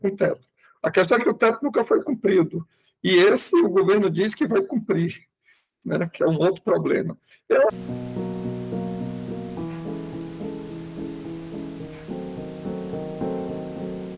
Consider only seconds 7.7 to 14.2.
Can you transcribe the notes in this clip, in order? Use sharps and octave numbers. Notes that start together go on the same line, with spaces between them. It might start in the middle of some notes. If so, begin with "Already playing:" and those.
Already playing: B2 F#3 A#3
B2
F#3 A#3
B2
F#3 A#3
B2
F#3 A#3
E3
G#3 C#4 E4 A4
E3
G#3 C#4 E4 A4
E3
G#3 C#4 E4 A4
E3
G#3 C#4 E4 A4
D#3
F#3 A3 C4
D#3
F#3 A3 C4
D#3
F#3 A3 C4
D#3
F#3 A3 C4